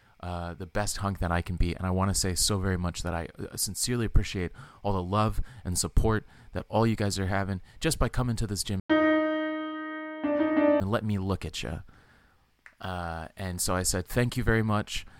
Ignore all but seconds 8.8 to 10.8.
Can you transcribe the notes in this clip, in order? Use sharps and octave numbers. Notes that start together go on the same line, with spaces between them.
D#4
D4
D#4
D4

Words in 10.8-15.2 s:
and let me look at you. Uh, and so I said, thank you very much.